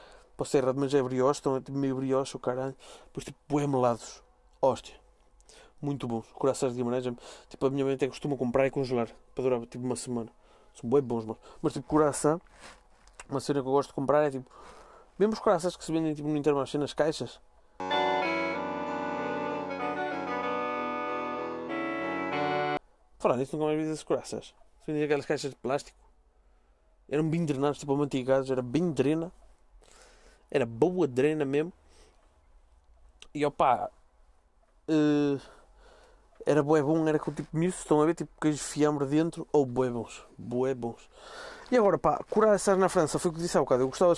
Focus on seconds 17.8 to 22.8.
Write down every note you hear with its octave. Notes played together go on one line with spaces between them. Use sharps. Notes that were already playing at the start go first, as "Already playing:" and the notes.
Already playing: F#2
E3 D4 F#4
F#2 C#4 E4
E3 B3 D4
F#2
D3
F#2
C#4
D3 B3 D4
D4 F#4
F#4
F#2 C#4 E4
B3 D4
B2 B3 D4
E2
B2
E2
D3 C#4 E4
F#2
D3 D4 F#4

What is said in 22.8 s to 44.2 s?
Falar nisso, nunca mais vi esses corações. Se vendiam aquelas caixas de plástico. Eram bem drenados, tipo amantigados. Era bem drena. Era boa drena mesmo. E opá. Uh, era bué bom, era com tipo miúdos, estão a ver, tipo queijo fiambre dentro, ou bué bons, bué bons. E agora pá, coraças na França, foi o que disse há bocado, eu gostava de